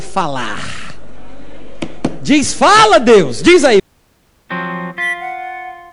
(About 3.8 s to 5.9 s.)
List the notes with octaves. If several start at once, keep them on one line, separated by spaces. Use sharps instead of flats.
F3 F#3 C4
F4 B6
F#5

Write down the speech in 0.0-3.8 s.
falar. Diz, fala Deus. Diz aí,